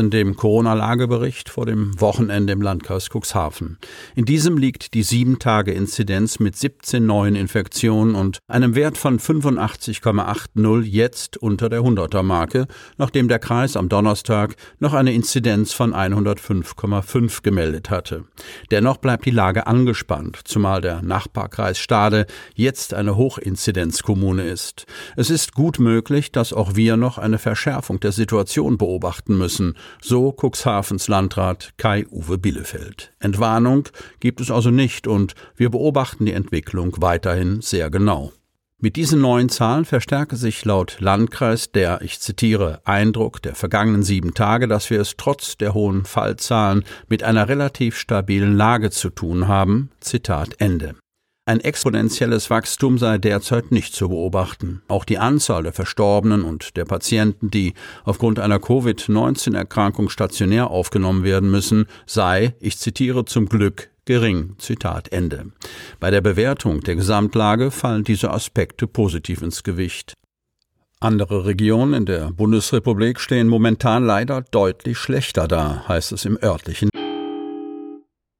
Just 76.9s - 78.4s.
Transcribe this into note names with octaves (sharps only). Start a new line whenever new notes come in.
D4 E4 G#4 G5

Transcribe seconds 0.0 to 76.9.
in dem Corona-Lagebericht vor dem Wochenende im Landkreis Cuxhaven. In diesem liegt die 7-Tage-Inzidenz mit 17 neuen Infektionen und einem Wert von 85,80 jetzt unter der 100er-Marke, nachdem der Kreis am Donnerstag noch eine Inzidenz von 105,5 gemeldet hatte. Dennoch bleibt die Lage angespannt, zumal der Nachbarkreis Stade jetzt eine Hochinzidenzkommune ist. Es ist gut möglich, dass auch wir noch eine Verschärfung der Situation beobachten müssen müssen, so Cuxhavens Landrat Kai-Uwe Bielefeld. Entwarnung gibt es also nicht und wir beobachten die Entwicklung weiterhin sehr genau. Mit diesen neuen Zahlen verstärke sich laut Landkreis der, ich zitiere, Eindruck der vergangenen sieben Tage, dass wir es trotz der hohen Fallzahlen mit einer relativ stabilen Lage zu tun haben. Zitat Ende. Ein exponentielles Wachstum sei derzeit nicht zu beobachten. Auch die Anzahl der Verstorbenen und der Patienten, die aufgrund einer Covid-19-Erkrankung stationär aufgenommen werden müssen, sei, ich zitiere zum Glück, gering. Zitat Ende. Bei der Bewertung der Gesamtlage fallen diese Aspekte positiv ins Gewicht. Andere Regionen in der Bundesrepublik stehen momentan leider deutlich schlechter da, heißt es im örtlichen